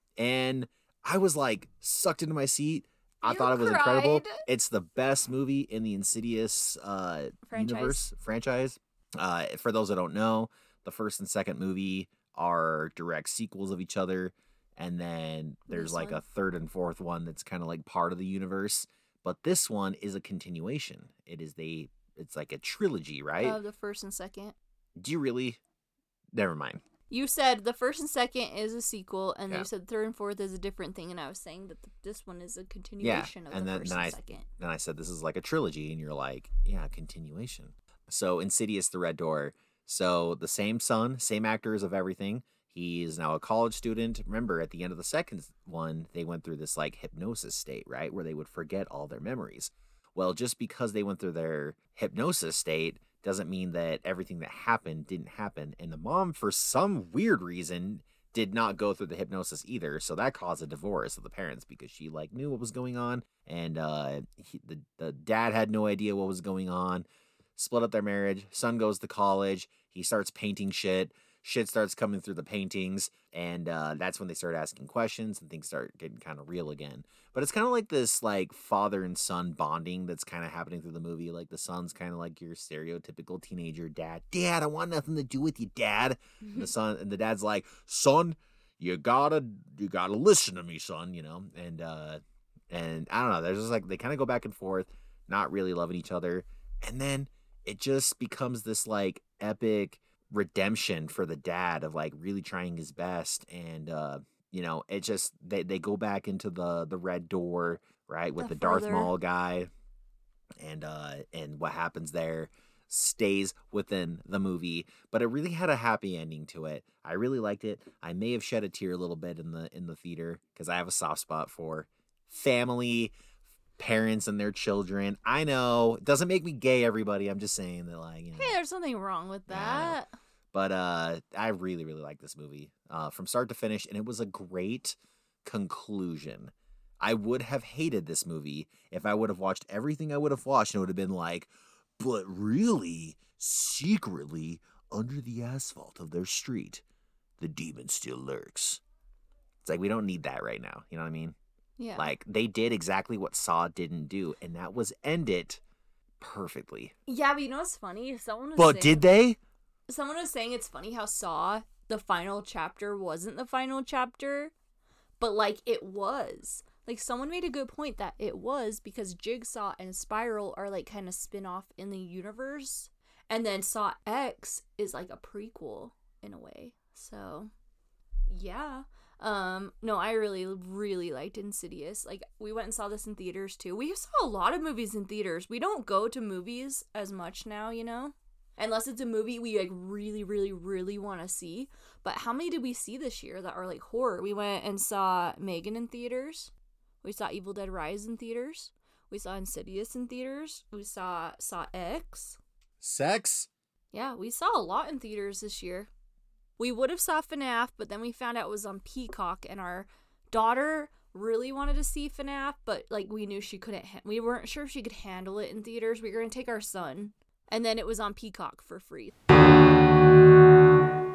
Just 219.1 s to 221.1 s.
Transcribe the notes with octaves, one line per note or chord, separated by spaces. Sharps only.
D#2 D3 D#3 F#4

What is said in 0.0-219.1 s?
and I was like sucked into my seat. I You thought it was incredible. It's the best movie in the Insidious uh, Franchise. universe franchise. Uh, for those that don't know, the first and second movie are direct sequels of each other, and then there's This like one? a third and fourth one that's kind of like part of the universe. But this one is a continuation. It is the it's like a trilogy, right? Of the first and second. Do you really? Never mind. You said the first and second is a sequel, and Yeah. you said third and fourth is a different thing, and I was saying that th- this one is a continuation of and the then- first then and I- second. Then I said this is like a trilogy, and you're like, yeah, continuation. So Insidious: The Red Door. So the same son, same actors of everything. He is now a college student. Remember, at the end of the second one, they went through this like hypnosis state, right, where they would forget all their memories. Well, just because they went through their hypnosis state doesn't mean that everything that happened didn't happen. And the mom, for some weird reason, did not go through the hypnosis either. So that caused a divorce of the parents because she like knew what was going on, and uh, he, the the dad had no idea what was going on. Split up their marriage. Son goes to college. He starts painting shit. Shit starts coming through the paintings, and uh, that's when they start asking questions and things start getting kind of real again. But it's kind of like this like father and son bonding that's kind of happening through the movie. Like the son's kind of like your stereotypical teenager dad. Dad, I want nothing to do with you, dad. And the son and the dad's like, son, you gotta you gotta listen to me, son. You know, and uh, and I don't know. There's just like they kind of go back and forth, not really loving each other, and then it just becomes this like epic redemption for the dad of like really trying his best. And uh you know it just they, they go back into the the red door right with The the, darth maul guy. And uh and what happens there stays within the movie. But it really had a happy ending to it. I really liked it. I may have shed a tear a little bit in the in the theater because i have a soft spot for family parents and their children. I know. It doesn't make me gay everybody. I'm just saying that like you know. Hey, there's nothing wrong with Yeah, that. but uh i really really like this movie uh from start to finish and it was a great conclusion. I would have hated this movie if i would have watched everything i would have watched and it would have been like but really secretly under the asphalt of their street the demon still lurks. It's like we don't need that right now. You know what i mean Yeah. like they did exactly what saw didn't do and that was end it perfectly yeah, but you know what's funny? Someone was but saying, did they someone was saying it's funny how Saw the final chapter wasn't the final chapter, but like it was. Like someone made a good point that it was because Jigsaw and Spiral are like kind of spin-off in the universe, and then Saw X is like a prequel in a way. So, yeah. Um no, I really really liked Insidious. Like we went and saw this in theaters too. We saw a lot of movies in theaters. We don't go to movies as much now, you know? Unless it's a movie we like really really really want to see. But how many did we see this year that are like horror? We went and saw Megan in theaters. We saw Evil Dead Rise in theaters. We saw Insidious in theaters. We saw Saw X. sex Yeah, we saw a lot in theaters this year. We would have saw FNAF, but then we found out it was on Peacock, and our daughter really wanted to see FNAF, but like we knew she couldn't. Ha- we weren't sure if she could handle it in theaters. We were gonna take our son, and then it was on Peacock for free.